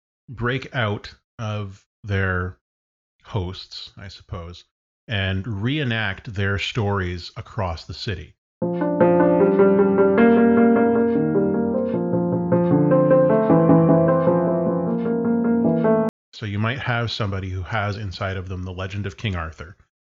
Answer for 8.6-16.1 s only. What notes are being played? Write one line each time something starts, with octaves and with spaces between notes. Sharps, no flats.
F3
D4
F3
D4
G3
G3
G3
G3
A#3
A#3
A#3
A#3
A#3
D#3
G3
A#3
C4
F3
F3
F3
F3
D3
C4
C4
A3
E3
E3
E3
C4
F3
C4
F3
A#3
A#3
A#3
A#3
E3
A3